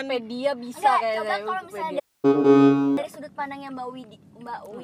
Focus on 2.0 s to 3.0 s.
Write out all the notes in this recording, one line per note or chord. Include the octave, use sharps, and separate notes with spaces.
C#3
D3
C#3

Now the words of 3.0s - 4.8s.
dari sudut pandangnya Mbak Widi, Mbak Widi.